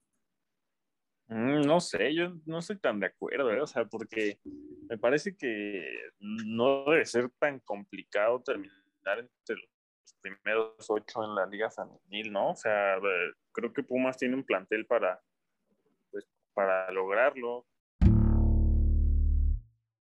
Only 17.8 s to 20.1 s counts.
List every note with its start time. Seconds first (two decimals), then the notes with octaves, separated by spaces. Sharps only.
18.01 D1 E4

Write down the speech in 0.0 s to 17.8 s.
Mm, No sé, yo no estoy tan de acuerdo, ¿eh? O sea, porque me parece que no debe ser tan complicado terminar entre los primeros ocho en la Liga Femenil, ¿no? O sea, eh, creo que Pumas tiene un plantel para, pues, para lograrlo.